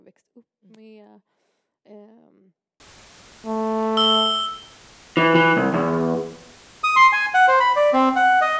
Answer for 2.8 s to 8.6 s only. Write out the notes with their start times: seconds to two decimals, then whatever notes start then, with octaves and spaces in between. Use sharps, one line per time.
3.46 A3
3.97 E6 G7
5.17 E3
5.35 E3
5.57 C2
5.74 E2
6.84 D#6
6.96 C6
7.13 G#5
7.34 F#5
7.48 C5
7.60 B5
7.76 D5
7.93 C4
8.16 F#5
8.41 D#5